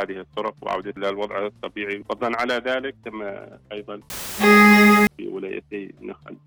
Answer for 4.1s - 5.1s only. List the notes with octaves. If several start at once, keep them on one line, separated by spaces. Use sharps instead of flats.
G#3 G#4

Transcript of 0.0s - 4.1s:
هذه الطرق وعودتها للوضع الطبيعي. فضلا على ذلك تم أيضا